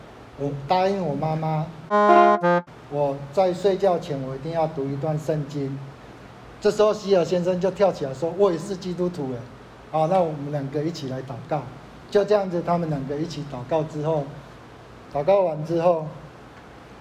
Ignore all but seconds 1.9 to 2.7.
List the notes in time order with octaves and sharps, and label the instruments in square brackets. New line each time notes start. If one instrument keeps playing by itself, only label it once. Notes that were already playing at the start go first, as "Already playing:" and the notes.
Already playing: [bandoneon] G#3
[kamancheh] F4
[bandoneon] F3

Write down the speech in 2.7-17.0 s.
我在睡觉前我一定要读一段圣经。”这时候希尔先生就跳起来说：“我也是基督徒诶。”好，那我们两个一起来祷告。就这样子，他们两个一起祷告之后，祷告完之后，